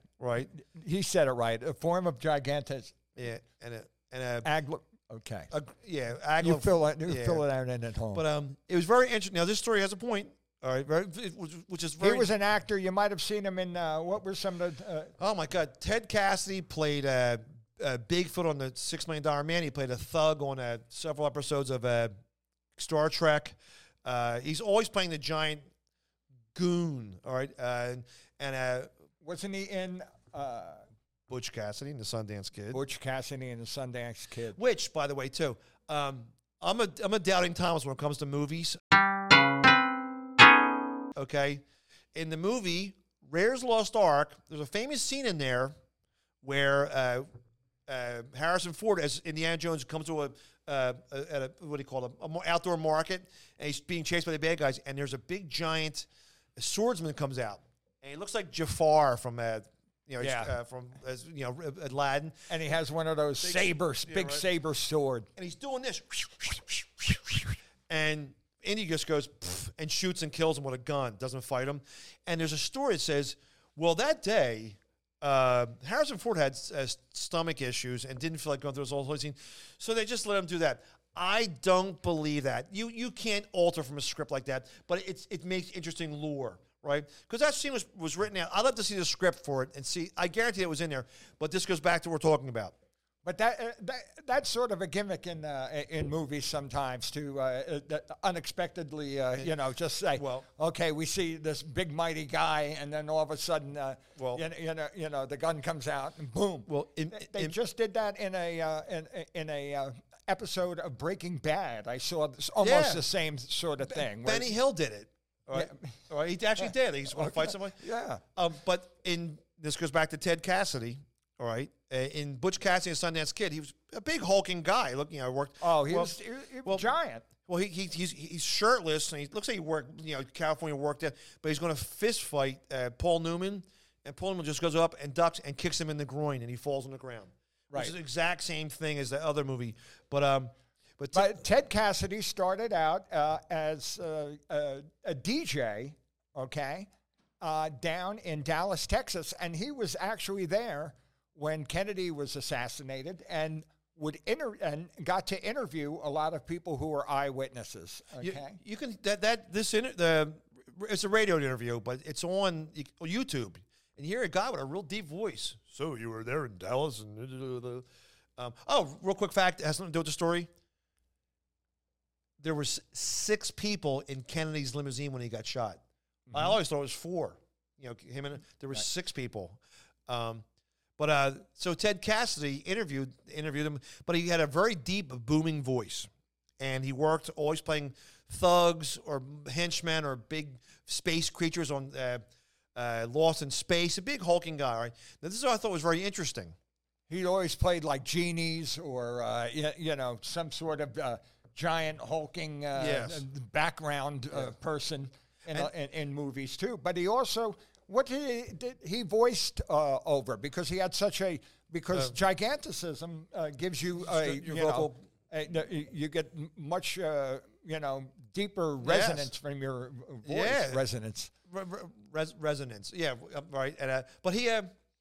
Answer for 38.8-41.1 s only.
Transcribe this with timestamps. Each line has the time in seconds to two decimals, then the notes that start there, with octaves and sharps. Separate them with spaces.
38.92 G3
39.31 C#3 B4 F5
39.64 C4 B4
40.39 B3 C#4 D#4 G#4 A4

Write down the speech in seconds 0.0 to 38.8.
right? He said it right. A form of gigantism. Yeah, and a and a, Aglo- okay. a yeah, agro, You fill it. You yeah. fill it out in at home. But um, it was very interesting. Now this story has a point. All right, very, which is very. he was an actor. You might have seen him in uh, what were some of the. Uh, oh my God, Ted Cassidy played uh, uh, Bigfoot on the Six Million Dollar Man. He played a thug on uh, several episodes of uh, Star Trek. Uh, he's always playing the giant goon. All right, uh, and uh, wasn't he in uh, Butch Cassidy and the Sundance Kid. Butch Cassidy and the Sundance Kid? Which, by the way, too, um, I'm a I'm a doubting Thomas when it comes to movies.